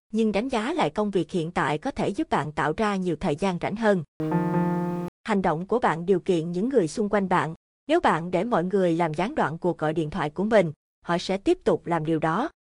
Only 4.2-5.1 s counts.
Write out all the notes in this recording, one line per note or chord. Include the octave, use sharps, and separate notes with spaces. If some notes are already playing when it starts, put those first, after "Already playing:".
Already playing: D#3
F3
F3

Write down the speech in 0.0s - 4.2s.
nhưng đánh giá lại công việc hiện tại có thể giúp bạn tạo ra nhiều thời gian rảnh hơn.